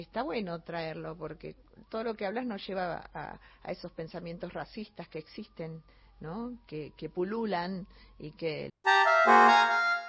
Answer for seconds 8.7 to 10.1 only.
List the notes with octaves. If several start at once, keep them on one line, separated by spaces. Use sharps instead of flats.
G4 A5 A#5
E5 F5
A#3 F#4 G#4 C5
F5 G#5 A#5
F5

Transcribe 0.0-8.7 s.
está bueno traerlo porque todo lo que hablas nos lleva a, a esos pensamientos racistas que existen ¿no? Que, que, pululan y que